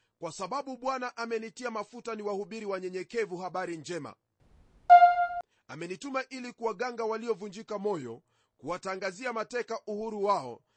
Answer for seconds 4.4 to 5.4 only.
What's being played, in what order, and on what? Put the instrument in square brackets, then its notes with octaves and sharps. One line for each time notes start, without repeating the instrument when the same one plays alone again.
[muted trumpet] F5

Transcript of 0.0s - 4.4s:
kwa sababu bwana amenitia mafuta ni wahubiri wanyenyekevu habari njema.